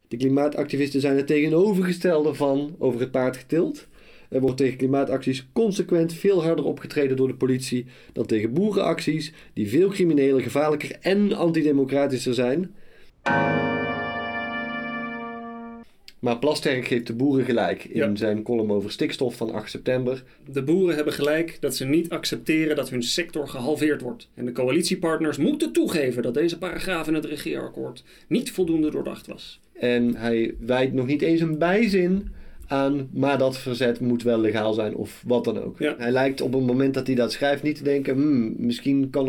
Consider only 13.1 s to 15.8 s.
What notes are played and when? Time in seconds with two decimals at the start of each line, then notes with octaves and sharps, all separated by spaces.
13.26 G#1 E2 C#3 A#3 D5 A#5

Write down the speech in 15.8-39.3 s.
Maar Plasterk geeft de boeren gelijk in Ja. zijn column over stikstof van 8 september. De boeren hebben gelijk dat ze niet accepteren dat hun sector gehalveerd wordt. En de coalitiepartners moeten toegeven dat deze paragraaf in het regeerakkoord niet voldoende doordacht was. En hij wijdt nog niet eens een bijzin aan, maar dat verzet moet wel legaal zijn of wat dan ook. Ja. Hij lijkt op het moment dat hij dat schrijft niet te denken, hmm, misschien kan